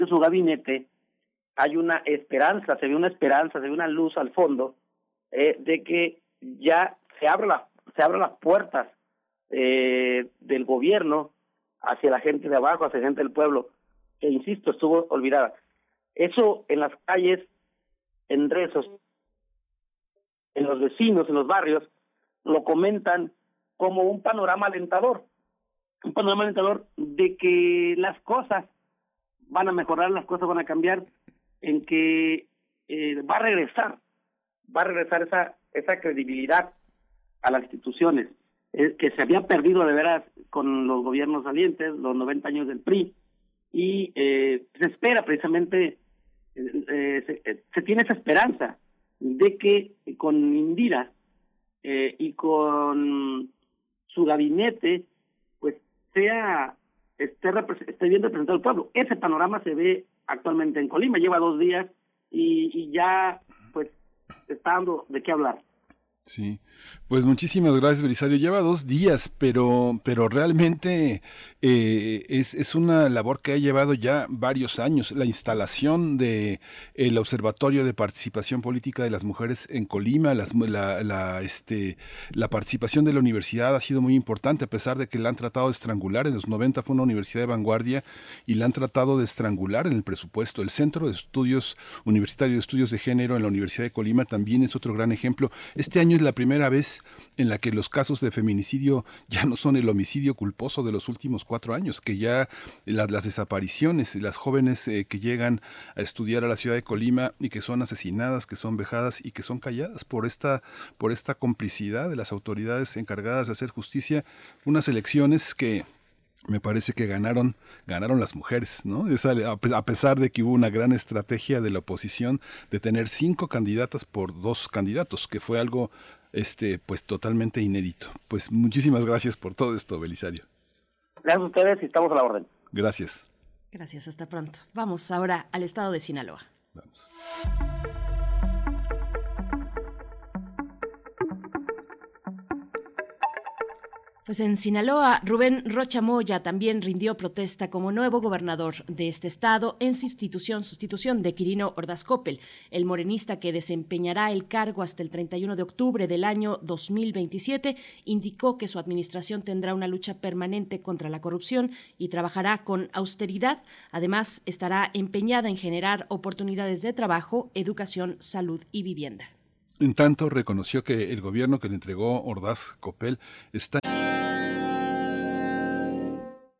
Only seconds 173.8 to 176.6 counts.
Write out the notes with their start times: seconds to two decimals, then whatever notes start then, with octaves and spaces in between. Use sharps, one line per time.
173.84 D#1 F#3 C4 D#4 G5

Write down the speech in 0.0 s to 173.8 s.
de su gabinete, hay una esperanza, se ve una esperanza, se ve una luz al fondo eh, de que ya se abren las se abren las puertas eh, del gobierno hacia la gente de abajo, hacia la gente del pueblo, que insisto estuvo olvidada. Eso en las calles, en rezos, en los vecinos, en los barrios, lo comentan como un panorama alentador, un panorama alentador de que las cosas van a mejorar, las cosas van a cambiar, en que eh, va a regresar, va a regresar esa esa credibilidad a las instituciones eh, que se había perdido de veras con los gobiernos salientes, los 90 años del PRI, y eh, se espera precisamente, eh, se, se, tiene esa esperanza de que con Indira eh, y con su gabinete, pues sea esté, esté bien representado el pueblo. Ese panorama se ve actualmente en Colima, lleva dos días y, y ya pues está dando de qué hablar. Sí, pues muchísimas gracias, Belisario. Lleva dos días, pero, pero realmente eh, es, es, una labor que ha llevado ya varios años. La instalación de el Observatorio de Participación Política de las Mujeres en Colima, las, la, la, este, la participación de la universidad ha sido muy importante, a pesar de que la han tratado de estrangular. En los 90 fue una universidad de vanguardia y la han tratado de estrangular en el presupuesto. El Centro de Estudios Universitario de Estudios de Género en la Universidad de Colima también es otro gran ejemplo. Este año es la primera vez en la que los casos de feminicidio ya no son el homicidio culposo de los últimos cuatro años, que ya las desapariciones, las jóvenes eh, que llegan a estudiar a la ciudad de Colima y que son asesinadas, que son vejadas y que son calladas por esta, por esta complicidad de las autoridades encargadas de hacer justicia, unas elecciones que me parece que ganaron, ganaron las mujeres, ¿no? a pesar de que hubo una gran estrategia de la oposición de tener cinco candidatas por dos candidatos, que fue algo, este, pues totalmente inédito. Pues muchísimas gracias por todo esto, Belisario. Gracias a ustedes y estamos a la orden. Gracias. Gracias, hasta pronto. Vamos ahora al estado de Sinaloa. Vamos. Pues en Sinaloa, Rubén Rocha Moya también rindió protesta como nuevo gobernador de este estado en sustitución, sustitución de Quirino Ordaz Coppel, el morenista que desempeñará el cargo hasta el 31 de octubre del año 2027, indicó que su administración tendrá una lucha permanente contra la corrupción y trabajará con austeridad. Además, estará empeñada en generar oportunidades de trabajo, educación, salud y vivienda. En tanto, reconoció que el gobierno que le entregó Ordaz Copel está